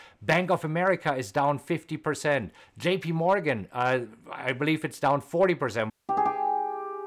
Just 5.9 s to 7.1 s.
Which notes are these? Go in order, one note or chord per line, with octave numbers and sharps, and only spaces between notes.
G4
G#4
G4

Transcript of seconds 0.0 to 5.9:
Bank of America is down 50%. JP Morgan, uh, I believe it's down 40%.